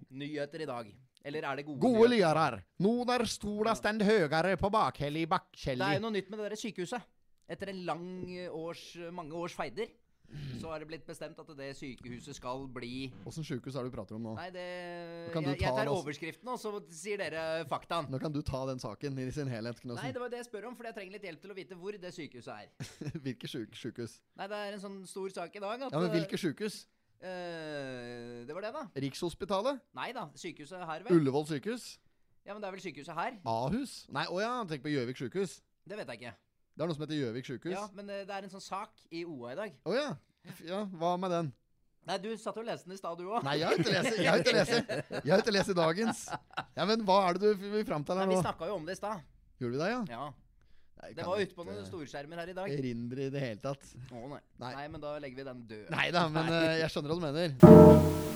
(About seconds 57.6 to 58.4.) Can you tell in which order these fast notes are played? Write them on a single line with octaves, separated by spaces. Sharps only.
F2 A3 D#3